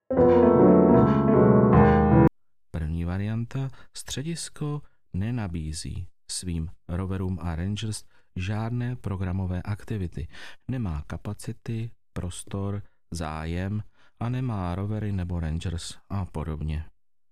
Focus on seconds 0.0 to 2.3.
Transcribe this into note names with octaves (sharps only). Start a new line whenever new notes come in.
C4
F2 B3
A#3
A3
D3 F#3
A3
A#3
C#2 A3
A3
B2 F#3 G#3
D#2 G#3
C#3 E3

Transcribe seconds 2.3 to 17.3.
První varianta středisko nenabízí svým roverům a rangers žádné programové aktivity. Nemá kapacity, prostor, zájem a nemá rovery nebo rangers a podobně.